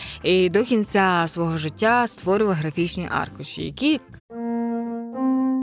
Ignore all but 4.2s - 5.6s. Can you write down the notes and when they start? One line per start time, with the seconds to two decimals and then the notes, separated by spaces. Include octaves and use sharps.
4.34 A#3
5.14 C4